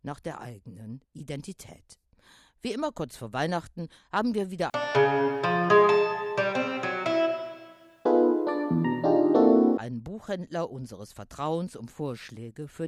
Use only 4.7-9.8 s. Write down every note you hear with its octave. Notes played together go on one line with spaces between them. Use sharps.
D4
C#3
F3
G#3
A5
G3
C4
F#3
E4
B3 D#4 F4 G#4 A4 B4
D4 D5
E2
B2 A#5
D4 D#4 F4 G4 G#4
A#3 C4 D4 E4 F#4 A4